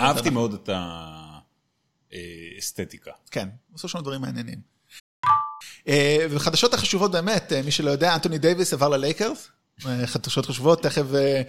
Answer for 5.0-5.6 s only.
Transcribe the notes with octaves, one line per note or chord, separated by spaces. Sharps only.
A5 B5 D6